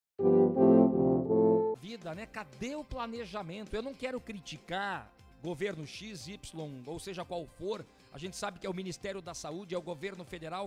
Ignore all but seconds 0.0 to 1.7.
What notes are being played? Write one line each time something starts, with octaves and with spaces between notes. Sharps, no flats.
G2 F3 B3 G4
A2 F3 A3 C4 G4
D2 C3 F3 C4 G4
A2 F3 A3 C4 A4